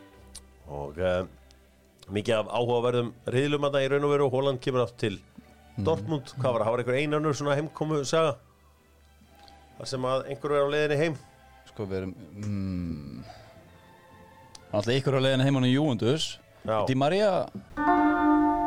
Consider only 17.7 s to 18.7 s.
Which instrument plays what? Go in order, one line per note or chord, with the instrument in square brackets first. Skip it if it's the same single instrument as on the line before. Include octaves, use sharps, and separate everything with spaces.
[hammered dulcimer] D4
F4
D4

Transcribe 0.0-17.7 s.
og uh, mikið af áhugaverðum riðlum að það í raun og veru og Holland kemur átt til Dortmund, hvað var það, það var einhver einanur svona heimkomu saga? Þar sem að einhver er á leiðinni heim? Sko við erum mm, Alltaf ykkur á leiðinu heim í Júundus. Di Maria